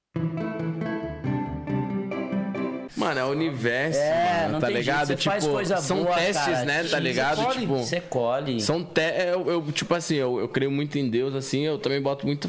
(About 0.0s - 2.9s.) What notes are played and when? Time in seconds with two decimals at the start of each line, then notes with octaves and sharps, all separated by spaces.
0.16 E3
0.37 A3 E4
0.59 E3
0.81 A3 E4
1.03 D2
1.24 C3 G3 D4
1.46 D2
1.67 C3 G3 D4
1.90 G3
2.11 C4 E4 G4 D5
2.32 G3
2.55 C4 E4 G4 D5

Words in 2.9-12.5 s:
Mano, é o universo, É, mano, não tá tem ligado? jeito, você faz tipo, coisa são boa, testes, cara. né? Tá Você ligado? colhe, Tipo, Você colhe. São te... eu, eu, tipo assim, eu, eu creio muito em Deus, assim, eu também boto muito